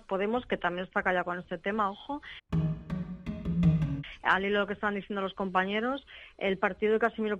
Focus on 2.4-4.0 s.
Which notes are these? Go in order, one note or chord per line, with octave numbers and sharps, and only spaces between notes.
D#3
F#3
G#3
F3
D#3
C#3